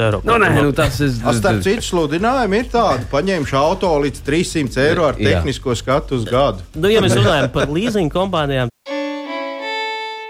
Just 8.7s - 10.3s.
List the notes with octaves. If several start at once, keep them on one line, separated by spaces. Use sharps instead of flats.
D4 C#5
C#4 E4
A4